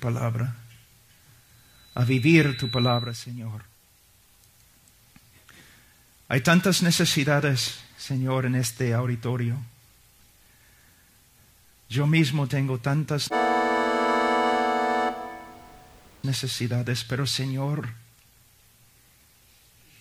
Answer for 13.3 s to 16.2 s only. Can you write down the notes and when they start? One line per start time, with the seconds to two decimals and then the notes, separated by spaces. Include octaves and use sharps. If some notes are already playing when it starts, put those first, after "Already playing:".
13.31 A#3 B3 E4 A4 D5 F#5